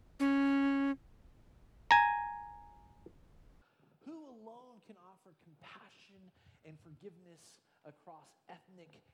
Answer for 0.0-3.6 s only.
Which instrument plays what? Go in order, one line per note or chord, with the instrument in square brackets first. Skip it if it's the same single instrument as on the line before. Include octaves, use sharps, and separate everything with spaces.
[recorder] C#4
[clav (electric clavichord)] G#5 A#5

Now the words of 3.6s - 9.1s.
Who alone can offer compassion and forgiveness across ethnic